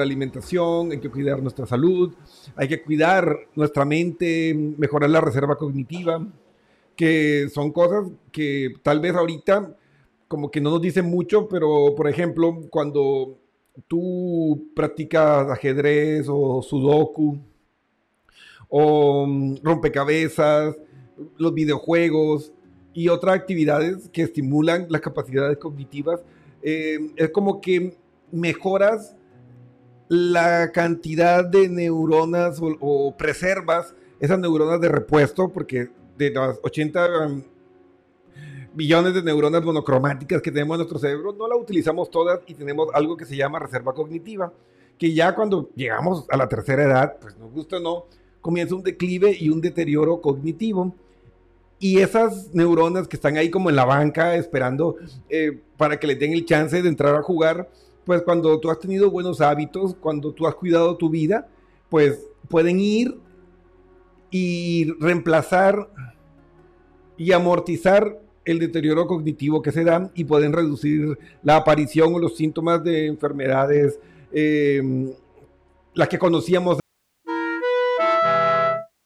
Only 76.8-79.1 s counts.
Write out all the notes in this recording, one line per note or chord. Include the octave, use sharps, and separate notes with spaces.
E4 A#4
B4
E4 F4 A4 E5
C3 E3 G#3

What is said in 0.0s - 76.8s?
la alimentación, hay que cuidar nuestra salud, hay que cuidar nuestra mente, mejorar la reserva cognitiva, que son cosas que tal vez ahorita como que no nos dicen mucho, pero por ejemplo, cuando tú practicas ajedrez o sudoku o mm, rompecabezas, los videojuegos y otras actividades que estimulan las capacidades cognitivas, eh, es como que mejoras la cantidad de neuronas o, preservas esas neuronas de repuesto, porque de las 80 um, billones de neuronas monocromáticas que tenemos en nuestro cerebro, no las utilizamos todas y tenemos algo que se llama reserva cognitiva, que ya cuando llegamos a la tercera edad, pues nos gusta o no, comienza un declive y un deterioro cognitivo. Y esas neuronas que están ahí como en la banca esperando eh, para que le den el chance de entrar a jugar, pues cuando tú has tenido buenos hábitos, cuando tú has cuidado tu vida, pues pueden ir y reemplazar y amortizar el deterioro cognitivo que se da y pueden reducir la aparición o los síntomas de enfermedades, em, las que conocíamos